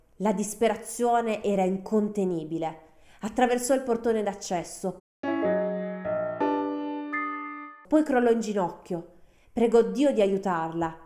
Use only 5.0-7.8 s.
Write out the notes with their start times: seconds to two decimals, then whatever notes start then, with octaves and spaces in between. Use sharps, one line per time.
5.23 C#4 E4
5.42 F#3 G#4 D#5
6.05 A#1 D#5
6.40 D4 G4 B4 A5
7.13 D#6 A6 C7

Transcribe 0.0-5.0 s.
La disperazione era incontenibile. Attraversò il portone d'accesso,